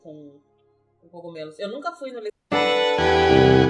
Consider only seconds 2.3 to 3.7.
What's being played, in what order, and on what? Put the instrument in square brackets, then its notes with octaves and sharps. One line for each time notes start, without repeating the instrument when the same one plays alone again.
[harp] D4 A4 A5 [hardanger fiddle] B4 F#5
[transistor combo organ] E2 F#5 G#5 [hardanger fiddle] G4 B4
[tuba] C2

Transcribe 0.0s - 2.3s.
com, com cogumelos. Eu nunca fui no Le